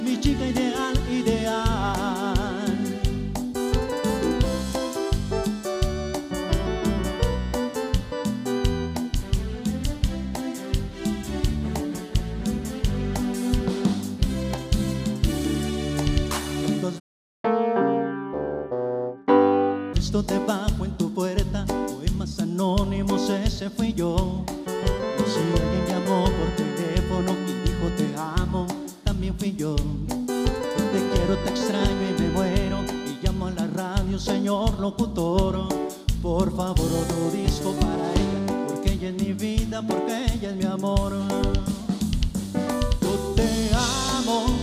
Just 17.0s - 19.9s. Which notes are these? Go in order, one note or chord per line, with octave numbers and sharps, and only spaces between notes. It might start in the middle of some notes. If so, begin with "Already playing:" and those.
A3 A#3
C#3 G3
D2
B2
G2 B3 G4 B4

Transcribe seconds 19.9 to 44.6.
visto debajo en tu puerta Poemas anónimos, ese fui yo Si alguien llamó por teléfono y dijo te amo También fui yo Te quiero, te extraño y me muero Y llamo a la radio, señor locutor Por favor, otro disco para ella Porque ella es mi vida, porque ella es mi amor yo te amo